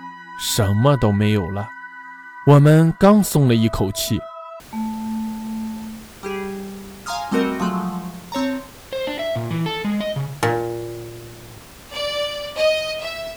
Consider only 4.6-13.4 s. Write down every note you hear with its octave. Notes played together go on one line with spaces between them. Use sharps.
A3
G3 G4 G#4
F5 G#5 A#5 C6 D#6 F6
G3 A3 C4 F#4 A#4 D#5
F3 F#3 G#3 A3
C4 C#5 A5 A#5
C5
D4
E5
A#2
E3
A4
G#3
D#5
C#3
A#2
D5
D#5
E5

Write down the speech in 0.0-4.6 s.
什么都没有了。我们刚松了一口气，